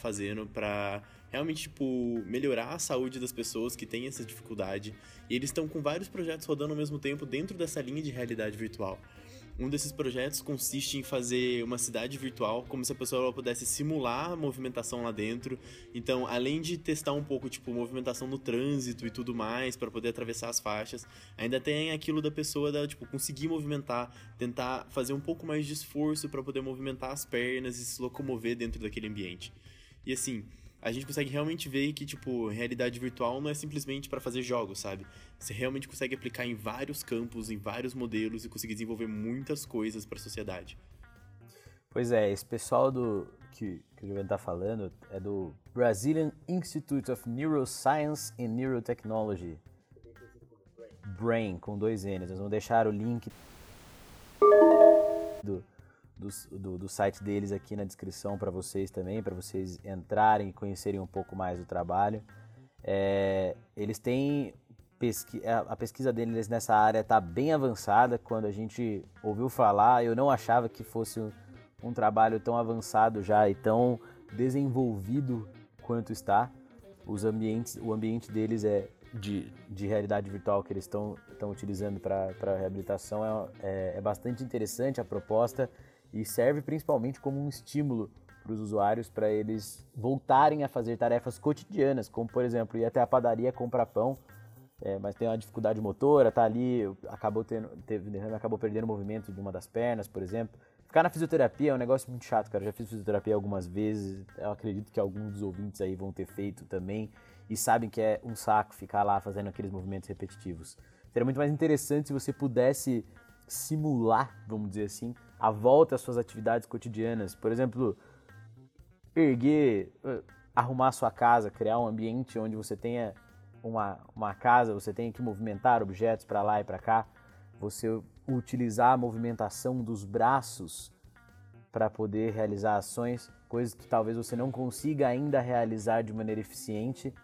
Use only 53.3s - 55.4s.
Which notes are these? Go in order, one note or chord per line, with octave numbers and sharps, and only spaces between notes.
G#4
D#5
E4
E5
D#5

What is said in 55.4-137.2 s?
do, do, do, do site deles aqui na descrição para vocês também, para vocês entrarem e conhecerem um pouco mais do trabalho. É, eles têm pesqui a pesquisa deles nessa área está bem avançada. Quando a gente ouviu falar, eu não achava que fosse um, um trabalho tão avançado já e tão desenvolvido quanto está. Os ambientes, o ambiente deles é de, de realidade virtual que eles estão utilizando para reabilitação é, é, é bastante interessante a proposta e serve principalmente como um estímulo para os usuários para eles voltarem a fazer tarefas cotidianas, como por exemplo ir até a padaria comprar pão, é, mas tem uma dificuldade motora, tá ali, acabou tendo, teve, acabou perdendo o movimento de uma das pernas, por exemplo. Ficar na fisioterapia é um negócio muito chato, cara. Eu já fiz fisioterapia algumas vezes, eu acredito que alguns dos ouvintes aí vão ter feito também e sabem que é um saco ficar lá fazendo aqueles movimentos repetitivos. Seria muito mais interessante se você pudesse simular, vamos dizer assim, a volta às suas atividades cotidianas. Por exemplo, erguer, arrumar a sua casa, criar um ambiente onde você tenha uma, uma casa, você tenha que movimentar objetos para lá e para cá, você utilizar a movimentação dos braços para poder realizar ações, coisas que talvez você não consiga ainda realizar de maneira eficiente